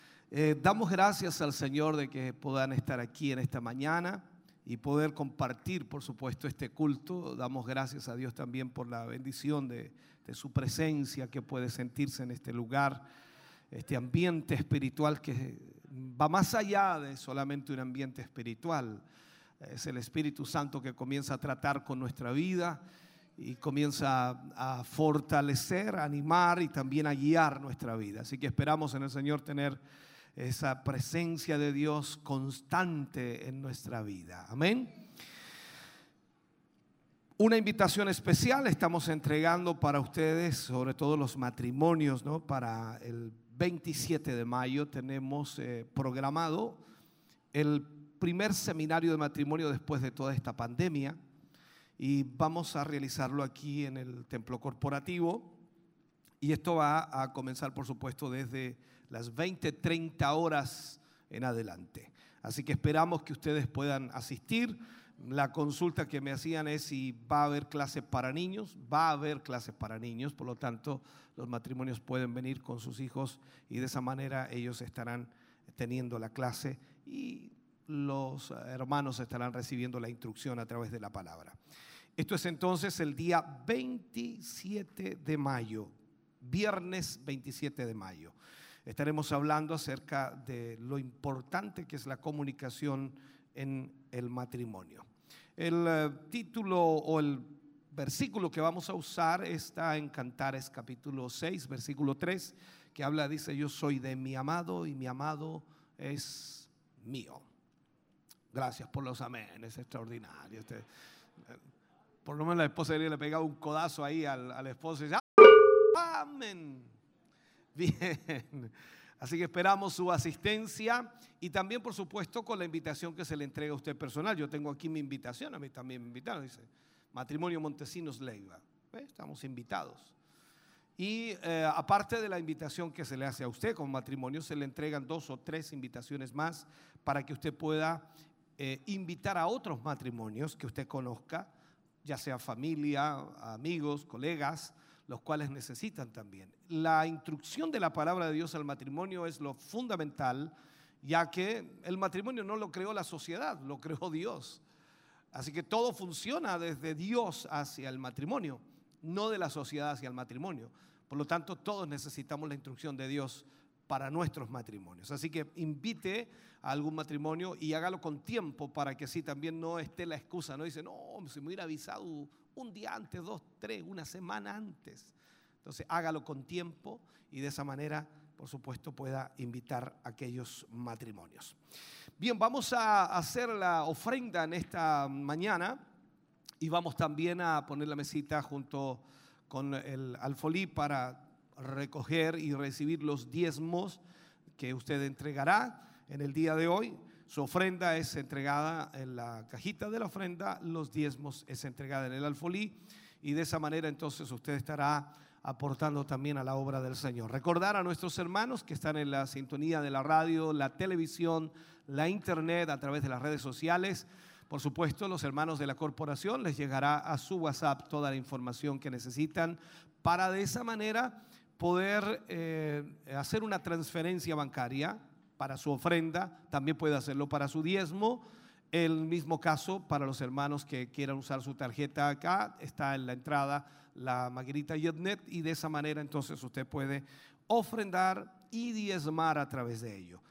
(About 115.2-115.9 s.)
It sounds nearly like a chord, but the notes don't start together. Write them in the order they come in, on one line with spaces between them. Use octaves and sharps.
A4 G#4 C5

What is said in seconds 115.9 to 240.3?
amén. Bien. Así que esperamos su asistencia y también, por supuesto, con la invitación que se le entrega a usted personal. Yo tengo aquí mi invitación, a mí también me invitaron, dice Matrimonio Montesinos Leiva. Estamos invitados. Y eh, aparte de la invitación que se le hace a usted como matrimonio, se le entregan dos o tres invitaciones más para que usted pueda eh, invitar a otros matrimonios que usted conozca ya sea familia, amigos, colegas, los cuales necesitan también. La instrucción de la palabra de Dios al matrimonio es lo fundamental, ya que el matrimonio no lo creó la sociedad, lo creó Dios. Así que todo funciona desde Dios hacia el matrimonio, no de la sociedad hacia el matrimonio. Por lo tanto, todos necesitamos la instrucción de Dios para nuestros matrimonios. Así que invite a algún matrimonio y hágalo con tiempo para que así también no esté la excusa. No dice, no, se me hubiera avisado un día antes, dos, tres, una semana antes. Entonces hágalo con tiempo y de esa manera, por supuesto, pueda invitar a aquellos matrimonios. Bien, vamos a hacer la ofrenda en esta mañana y vamos también a poner la mesita junto con el alfolí para recoger y recibir los diezmos que usted entregará en el día de hoy. Su ofrenda es entregada en la cajita de la ofrenda, los diezmos es entregada en el alfolí y de esa manera entonces usted estará aportando también a la obra del Señor. Recordar a nuestros hermanos que están en la sintonía de la radio, la televisión, la internet, a través de las redes sociales. Por supuesto, los hermanos de la corporación les llegará a su WhatsApp toda la información que necesitan para de esa manera poder eh, hacer una transferencia bancaria para su ofrenda, también puede hacerlo para su diezmo. El mismo caso para los hermanos que quieran usar su tarjeta acá, está en la entrada la Maguerita Yetnet y de esa manera entonces usted puede ofrendar y diezmar a través de ello.